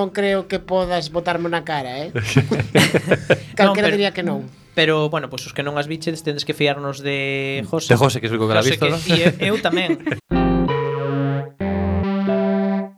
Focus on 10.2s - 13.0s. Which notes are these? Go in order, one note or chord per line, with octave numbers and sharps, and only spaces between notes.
G#1 F3 C4 G4
C#3 A4 A#4 B5
F2 G3
G3
G4 E5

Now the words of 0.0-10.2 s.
non creo que podas botarme na cara, eh. Calquera no, pero... diría que non pero bueno, pois pues, os que non as biches tendes que fiarnos de José. De José que sou que la visto, que, ¿no? E eu tamén.